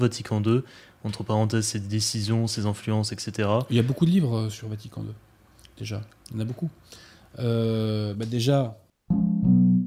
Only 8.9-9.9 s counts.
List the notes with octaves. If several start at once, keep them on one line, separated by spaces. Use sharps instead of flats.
F3 G#3 C#4
B2 F#3 B3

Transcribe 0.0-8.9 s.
Vatican II, entre parenthèses ses décisions, ses influences, etc. Il y a beaucoup de livres euh, sur Vatican II, déjà. Il y en a beaucoup. Euh, bah déjà,